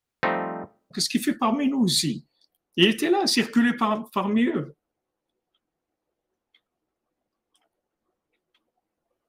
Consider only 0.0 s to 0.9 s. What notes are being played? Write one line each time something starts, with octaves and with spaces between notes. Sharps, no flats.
F3 G3 A3 C4 D#4